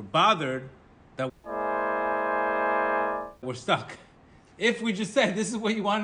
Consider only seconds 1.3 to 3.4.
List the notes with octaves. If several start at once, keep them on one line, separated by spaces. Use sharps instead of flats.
G#3 A#3 E4 C5 D5 G#5